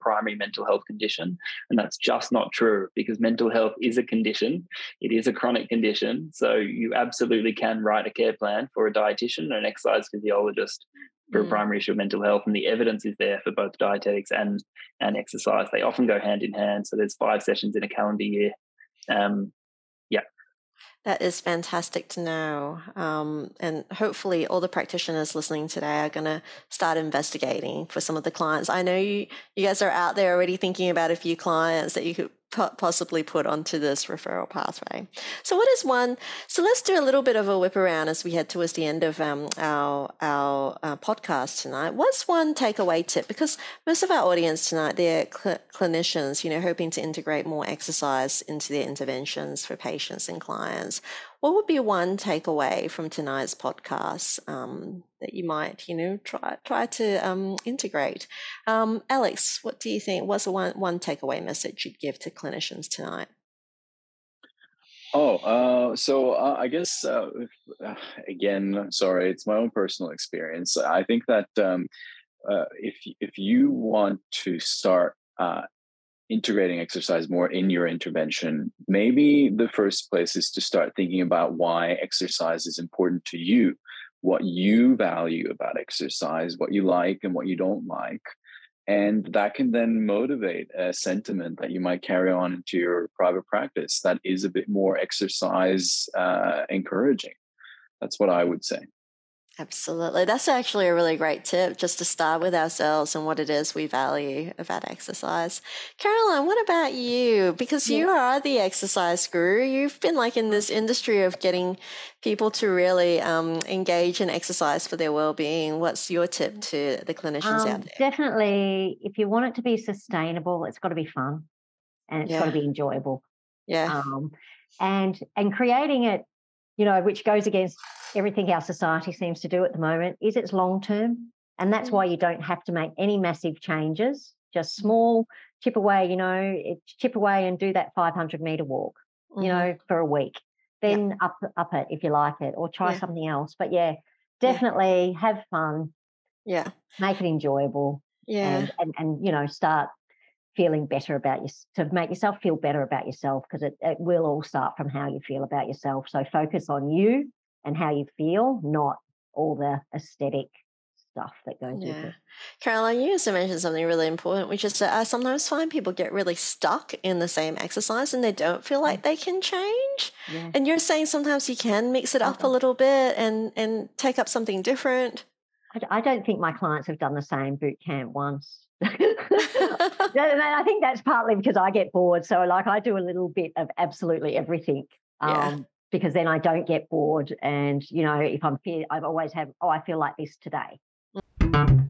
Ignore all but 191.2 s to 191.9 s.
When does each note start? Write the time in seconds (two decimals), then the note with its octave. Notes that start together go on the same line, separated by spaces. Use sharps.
191.41 E3
191.53 D3
191.68 C3